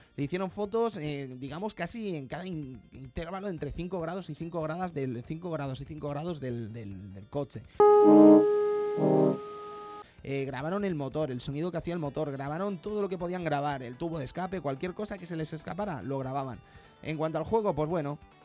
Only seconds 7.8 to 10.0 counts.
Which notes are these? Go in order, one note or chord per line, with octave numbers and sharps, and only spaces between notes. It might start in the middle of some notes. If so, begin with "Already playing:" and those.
Already playing: G#4
D3 G#3 D#4
C3 D#3 G3 C4